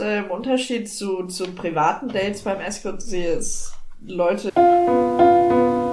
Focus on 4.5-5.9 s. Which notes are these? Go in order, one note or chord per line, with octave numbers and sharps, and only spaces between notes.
F4
B3
F4
B3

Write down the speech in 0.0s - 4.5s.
äh, im Unterschied zu, zu privaten Dates beim Escort sehe, ist, Leute